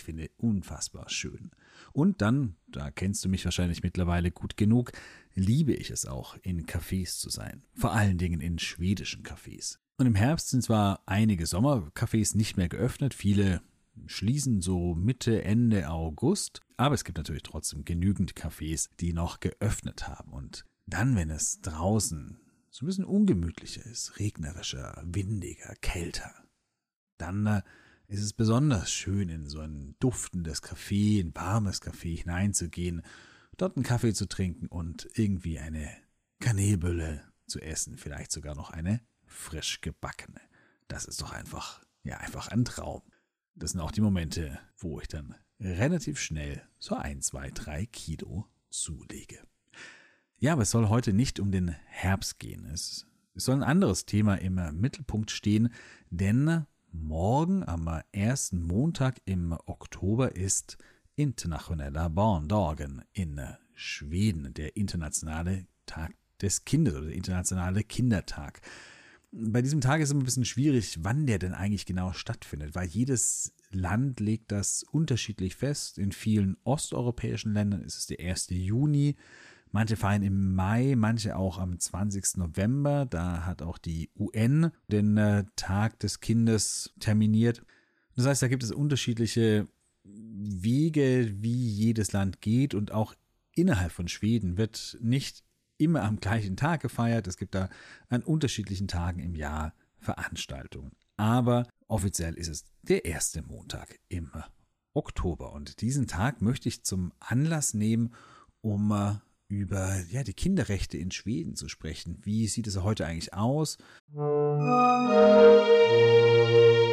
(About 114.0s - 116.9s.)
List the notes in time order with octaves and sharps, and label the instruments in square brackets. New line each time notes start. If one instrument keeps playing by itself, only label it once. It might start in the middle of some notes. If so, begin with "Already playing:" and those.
[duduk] D3
[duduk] B3 [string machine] D#6
[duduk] G#3 [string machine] A#4
[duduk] A#2